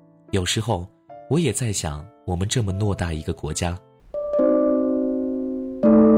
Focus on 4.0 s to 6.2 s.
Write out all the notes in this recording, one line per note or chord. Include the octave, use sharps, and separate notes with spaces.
D5
D5
C4 D#4 F#4 C5
A3 D#4 A4 D5